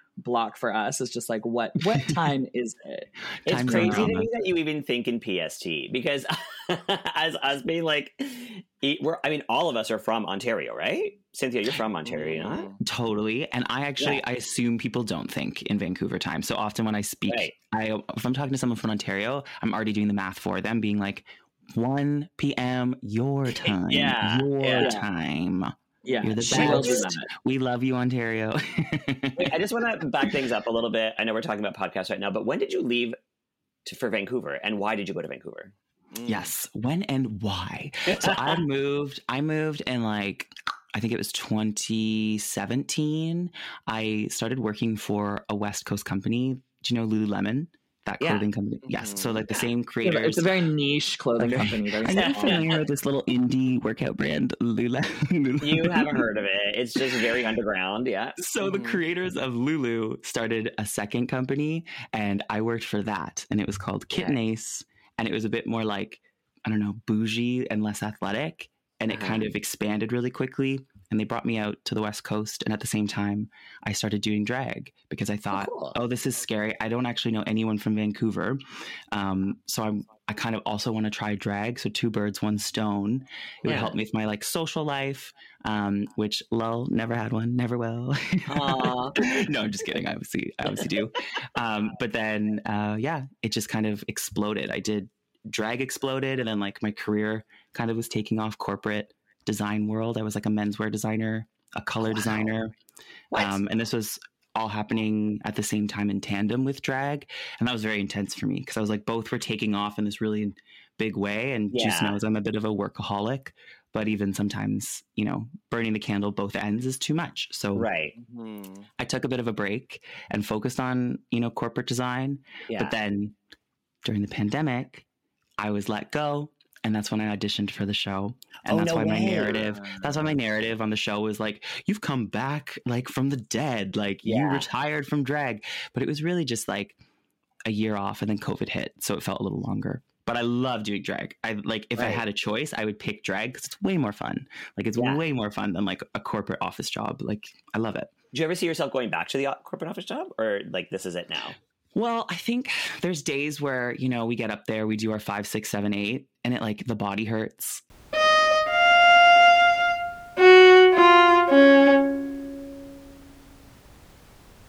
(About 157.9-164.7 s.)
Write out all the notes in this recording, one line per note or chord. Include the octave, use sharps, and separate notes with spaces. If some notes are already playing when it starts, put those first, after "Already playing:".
D#5
F5
F#4
F4
C#4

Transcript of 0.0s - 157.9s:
block for us is just like what what time is it It's crazy to me that you even think in PST because as us being like, we're, I mean, all of us are from Ontario, right? Synthia, you're from Ontario, you know? Totally. And I actually Yeah. I assume people don't think in Vancouver time. So often when I speak, Right. I if I'm talking to someone from Ontario, I'm already doing the math for them, being like 1 p.m. your time. Yeah, Your yeah. time. Yeah You're the she best. We love you, Ontario. Wait, I just want to back things up a little bit. I know we're talking about podcasts right now, but when did you leave to, for Vancouver and why did you go to Vancouver? Mm. Yes. When and why? So I moved, I moved in like, I think it was 2017. I started working for a West Coast company. Do you know Lululemon? That Yeah. clothing company. Yes. So like the same creators. It's a very niche clothing Okay. company. Very Are you small. familiar with this little indie workout brand, Lula? You haven't heard of it. It's just very underground. Yeah. So the Mhm. creators of Lulu started a second company, and I worked for that, and it was called Kit and Ace, and it was a bit more like I don't know, bougie and less athletic, and it Uh-huh. kind of expanded really quickly. And they brought me out to the West Coast, and at the same time, I started doing drag because I thought, cool. oh, this is scary. I don't actually know anyone from Vancouver, um, so I'm. I kind of also want to try drag. So two birds, one stone. It would help me with my like social life, um, which lol, never had one, never will. No, I'm just kidding. I obviously, I obviously do. Um, but then, uh, yeah, it just kind of exploded. I did drag exploded, and then like my career kind of was taking off. Corporate design world. I was like a menswear designer, a color Wow. designer, What? um, and this was all happening at the same time in tandem with drag, and that was very intense for me because I was like both were taking off in this really big way, and Juice Yeah. knows I'm a bit of a workaholic. But even sometimes, you know, burning the candle both ends is too much. So right. Mhm. I took a bit of a break and focused on, you know, corporate design. Yeah. But then during the pandemic, I was let go. And that's when I auditioned for the show. And Oh, that's no why my narrative that's why my narrative on the show was like, you've come back like from the dead. Like you retired from drag. But it was really just like a year off and then COVID hit. So it felt a little longer. But I love doing drag. I like if I had a choice, I would pick drag because it's way more fun. Like it's Yeah. way more fun than like a corporate office job. Like I love it. Do you ever see yourself going back to the corporate office job, or like this is it now? Well, I think there's days where, you know, we get up there, we do our five, six, seven, eight, and it like the body hurts.